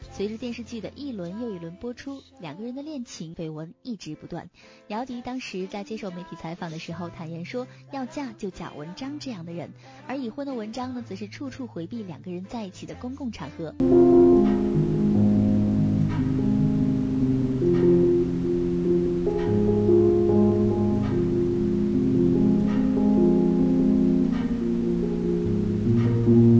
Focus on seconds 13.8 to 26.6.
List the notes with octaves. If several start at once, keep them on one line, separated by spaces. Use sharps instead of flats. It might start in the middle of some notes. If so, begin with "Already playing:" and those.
Already playing: C3 F3 C4 F4
F4
F4
G#3
G#3
D#3
G#3
G#2
C4
C4
D#3
D#3
C3
G#3
D#3
C3
C3
C3
C3
F3
F3
F3
F3
F3
F3
F3
F3
G#4
G#2
G#4
F4
G#2
G#3
G#3
G#3
C3
F3
F3
G#3
G#3
C3
F3
G#3
C4
C4
G#3
F3
F3
C4
G#3
F3
A#3
A#3
F3
F3
G#4
F3
G#2
F3
A#2
A#3
A#2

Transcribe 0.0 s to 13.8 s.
随着电视剧的一轮又一轮播出，两个人的恋情绯闻一直不断。姚笛当时在接受媒体采访的时候坦言说，要嫁就嫁文章这样的人。而已婚的文章呢，则是处处回避两个人在一起的公共场合。